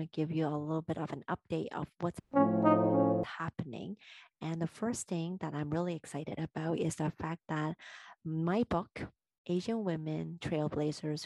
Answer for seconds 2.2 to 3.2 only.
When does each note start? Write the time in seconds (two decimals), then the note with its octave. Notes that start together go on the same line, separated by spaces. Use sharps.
2.32 A2 F3 A3 C4 C#4
2.62 D#4
2.90 C#4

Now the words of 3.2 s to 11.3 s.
happening. And the first thing that I'm really excited about is the fact that my book, Asian Women Trailblazers